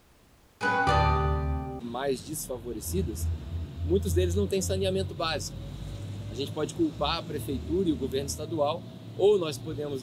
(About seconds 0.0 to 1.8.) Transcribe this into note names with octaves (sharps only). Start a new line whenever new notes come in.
F#3 C4 C#4 G#4 B4 F#5
D2 A2 C3 G4 D5 A5 D#6